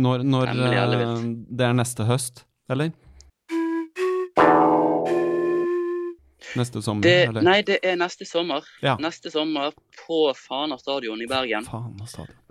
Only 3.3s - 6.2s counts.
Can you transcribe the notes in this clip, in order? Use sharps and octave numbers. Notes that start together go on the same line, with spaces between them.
E4
F#4
E2 B2 D3 D#4
F4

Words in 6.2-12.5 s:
Neste sommer, Det, eller? nei, det er neste sommer. Ja. Neste sommer på Fana stadion i Bergen. Fana stadion.